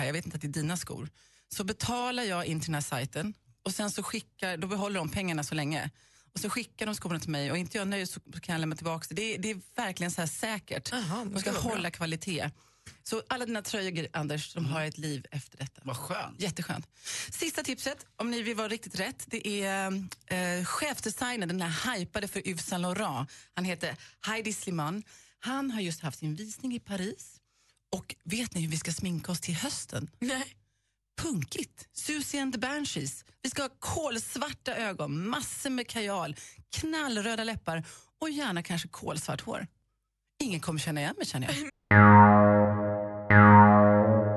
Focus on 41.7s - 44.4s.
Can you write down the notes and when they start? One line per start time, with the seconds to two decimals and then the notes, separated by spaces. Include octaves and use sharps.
41.91 G#2
43.30 G#2
44.01 A2